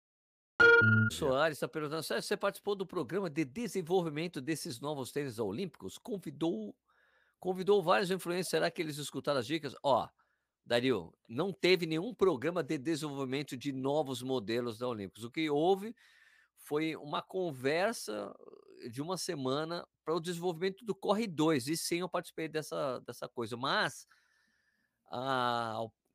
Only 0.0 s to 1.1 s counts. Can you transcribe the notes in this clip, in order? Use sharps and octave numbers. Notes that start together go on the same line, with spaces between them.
A#4 F6
A2